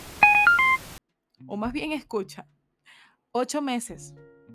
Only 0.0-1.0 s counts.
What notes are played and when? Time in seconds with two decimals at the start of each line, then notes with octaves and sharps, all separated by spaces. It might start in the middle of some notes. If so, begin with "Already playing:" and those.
0.23 G#5
0.35 G#5
0.47 F6
0.59 C6